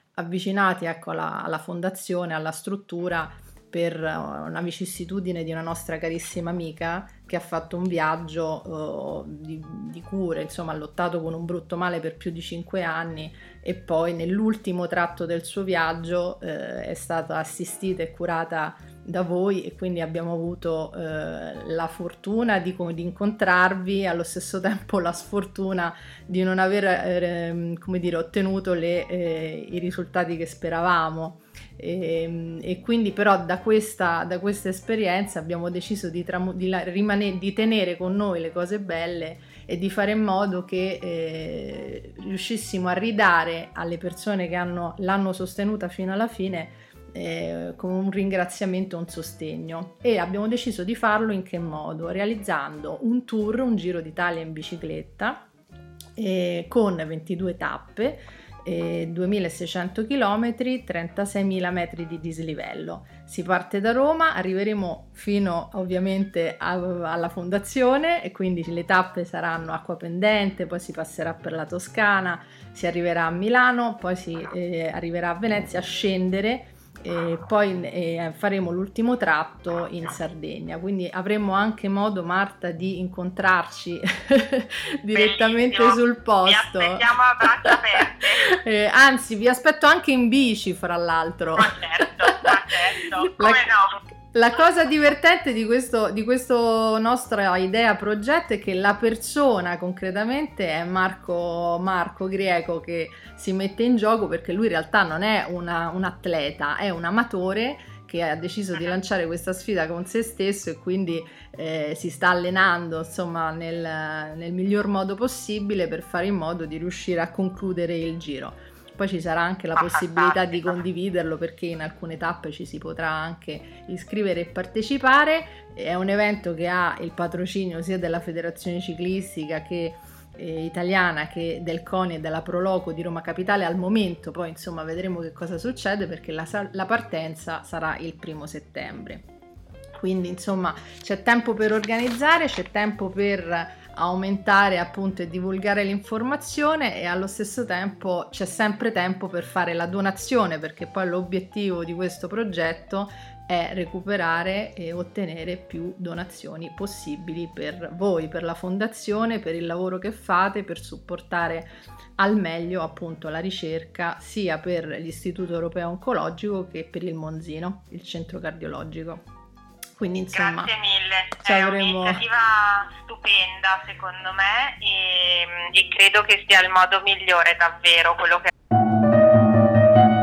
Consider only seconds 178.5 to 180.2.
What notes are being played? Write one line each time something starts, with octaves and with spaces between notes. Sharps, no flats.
A2 F#5
A2
D5
A2 D#5
A2
A2 D5
A2 D#5
A2 F#5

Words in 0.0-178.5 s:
avvicinati ecco, alla, alla fondazione, alla struttura per una vicissitudine di una nostra carissima amica che ha fatto un viaggio uh, di, di, cure, insomma ha lottato con un brutto male per più di cinque anni e poi nell'ultimo tratto del suo viaggio uh, è stata assistita e curata da voi e quindi abbiamo avuto uh, la fortuna di, di, incontrarvi allo stesso tempo la sfortuna di non aver eh, come dire, ottenuto le, eh, i risultati che speravamo. E, ehm, e, quindi però da questa, da questa esperienza abbiamo deciso di, tramu- di, rimane- di, tenere con noi le cose belle e di fare in modo che eh, riuscissimo a ridare alle persone che hanno, l'hanno sostenuta fino alla fine eh, con un ringraziamento, un sostegno e abbiamo deciso di farlo in che modo? Realizzando un tour, un giro d'Italia in bicicletta eh, con 22 tappe 2600 km, 36.000 metri di dislivello. Si parte da Roma, arriveremo fino ovviamente a, alla fondazione e quindi le tappe saranno acqua pendente, poi si passerà per la Toscana, si arriverà a Milano, poi si eh, arriverà a Venezia a scendere e poi eh, faremo l'ultimo tratto in Sardegna, quindi avremo anche modo Marta di incontrarci direttamente Bellissimo. sul posto. Vi aspettiamo a braccia aperte. eh, anzi, vi aspetto anche in bici, fra l'altro. Ma certo, ma certo, come La... no? La cosa divertente di questo, di questo nostra idea progetto è che la persona concretamente è Marco, Marco Grieco che si mette in gioco perché lui in realtà non è una, un atleta, è un amatore che ha deciso di lanciare questa sfida con se stesso e quindi eh, si sta allenando insomma nel, nel miglior modo possibile per fare in modo di riuscire a concludere il giro. Poi ci sarà anche la ah, possibilità di condividerlo perché in alcune tappe ci si potrà anche iscrivere e partecipare. È un evento che ha il patrocinio sia della Federazione Ciclistica che eh, italiana che del CONI e della Proloco di Roma Capitale al momento, poi insomma vedremo che cosa succede perché la, la partenza sarà il primo settembre. Quindi insomma c'è tempo per organizzare, c'è tempo per aumentare appunto e divulgare l'informazione e allo stesso tempo c'è sempre tempo per fare la donazione perché poi l'obiettivo di questo progetto è recuperare e ottenere più donazioni possibili per voi, per la fondazione, per il lavoro che fate, per supportare al meglio appunto la ricerca sia per l'Istituto Europeo Oncologico che per il Monzino, il centro cardiologico. Quindi insomma, Grazie mille, è avremo... un'iniziativa stupenda secondo me e, e, credo che sia il modo migliore davvero quello che